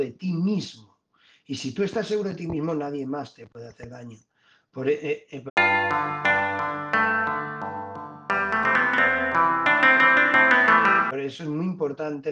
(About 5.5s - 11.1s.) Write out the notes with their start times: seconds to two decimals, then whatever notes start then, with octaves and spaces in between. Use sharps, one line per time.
5.57 G2 F4
5.91 D3
6.25 G2 D4
6.59 D3
6.93 G2 A3
7.27 D3
7.62 G2
7.95 D3
8.30 E2 G3
8.52 A3
8.63 C3 E3 C4
8.75 B3
8.93 B3
8.98 E2 C4
9.32 C3 E3
9.66 A2 D4
9.83 C4
10.00 E3 C4
10.17 D4
10.34 A2 C4
10.51 B3
10.68 E3 A3
10.85 G3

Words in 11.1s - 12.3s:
eso es muy importante